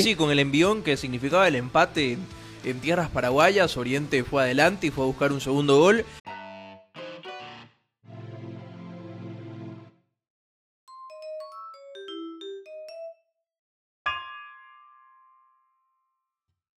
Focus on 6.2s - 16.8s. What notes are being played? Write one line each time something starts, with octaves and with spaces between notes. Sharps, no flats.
G2 B4 E5 A#5
E3 F3 D#4 C5
F#4 A#4 B4 D5
A#2 D3
A2 C3 F3 E4 F4
C6
D#5
D#5
C#6
E6
C#5
G4
E4
G4
D#5
E5
C6 D6 G#6 D#7 F7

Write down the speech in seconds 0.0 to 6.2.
Sí, sí, con el envión que significaba el empate en, tierras paraguayas, Oriente fue adelante y fue a buscar un segundo gol